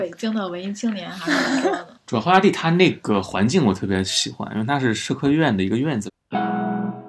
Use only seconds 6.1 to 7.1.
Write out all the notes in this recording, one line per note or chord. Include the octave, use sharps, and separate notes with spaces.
B1 G#3 E4 F#5